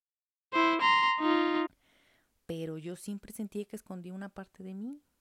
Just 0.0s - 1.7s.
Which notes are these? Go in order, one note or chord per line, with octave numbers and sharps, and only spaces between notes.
E4 C5
A#5 C6
D#4 F4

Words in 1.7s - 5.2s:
Pero yo siempre sentía que escondía una parte de mí,